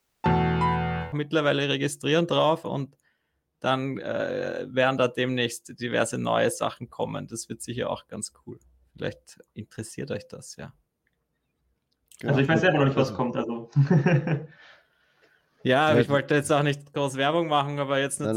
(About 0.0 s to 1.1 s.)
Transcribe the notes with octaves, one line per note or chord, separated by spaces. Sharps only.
E2 B2 A3 A5
B5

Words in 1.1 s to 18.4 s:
mittlerweile registrieren drauf und dann äh, werden da demnächst diverse neue Sachen kommen. Das wird sicher auch ganz cool. Vielleicht interessiert euch das, ja. Genau. Also ich weiß selber noch nicht, was kommt. Also. Ja, ich wollte jetzt auch nicht groß Werbung machen, aber jetzt natürlich.